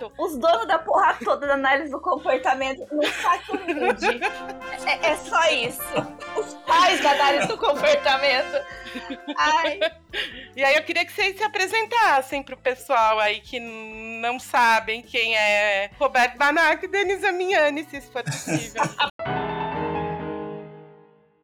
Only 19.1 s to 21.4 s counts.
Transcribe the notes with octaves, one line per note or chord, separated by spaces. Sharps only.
E5
C2 C3 E3 G#3 F#5
A5
A5
A5
E2 D#3 G#3 A5
G#5
D#3 G#3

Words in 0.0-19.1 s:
É tipo, os donos da porra toda da análise do comportamento não sacam é, é só isso. Os pais da análise do comportamento. Ai. E aí eu queria que vocês se apresentassem pro pessoal aí que não sabem quem é Roberto Banac e Denise Amiani, se isso for possível.